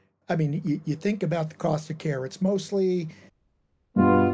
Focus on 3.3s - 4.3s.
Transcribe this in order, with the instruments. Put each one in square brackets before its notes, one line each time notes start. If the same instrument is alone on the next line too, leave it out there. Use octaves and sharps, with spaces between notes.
[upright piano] G2 [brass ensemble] B2 B3 F4